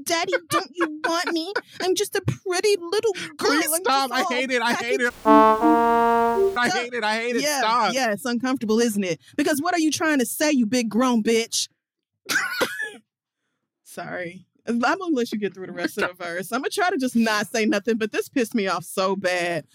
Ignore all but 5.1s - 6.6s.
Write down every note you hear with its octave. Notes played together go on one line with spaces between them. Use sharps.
A3 D4
A#3 D#4
G4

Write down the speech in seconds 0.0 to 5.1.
Daddy, don't you want me? I'm just a pretty little girl. Please stop! I hate it! I hate it!